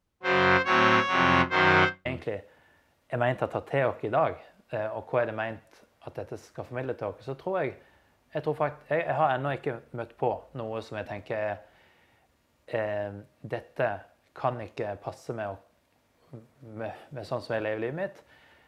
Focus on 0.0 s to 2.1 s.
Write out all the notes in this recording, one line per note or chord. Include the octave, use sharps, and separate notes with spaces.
F#2 C#3 F#3 C5
A2 F#3 C4 C#5
F2 C3 F#3
F#2 D#3 F#3 C5